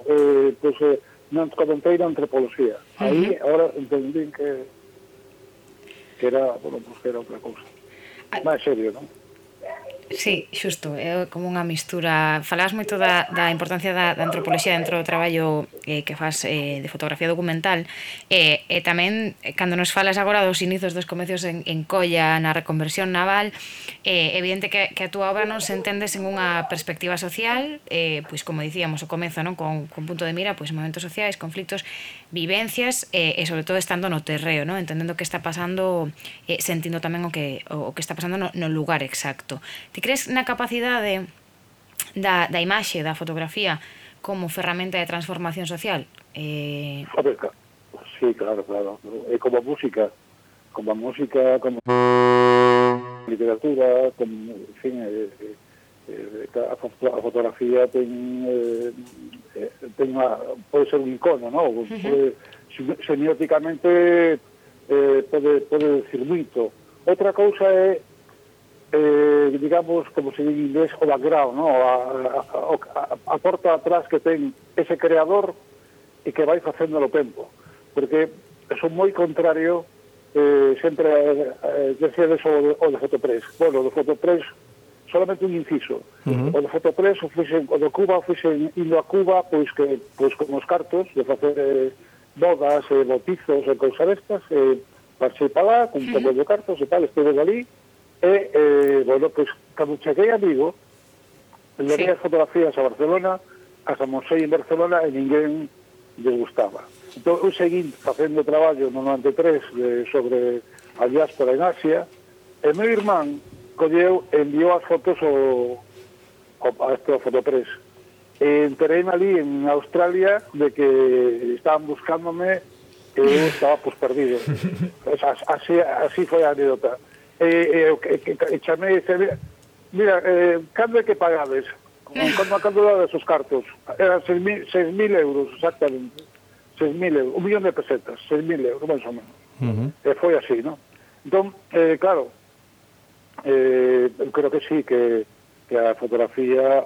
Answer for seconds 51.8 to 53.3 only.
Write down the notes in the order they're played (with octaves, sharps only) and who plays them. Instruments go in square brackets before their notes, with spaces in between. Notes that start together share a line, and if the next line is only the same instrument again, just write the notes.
[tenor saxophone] B2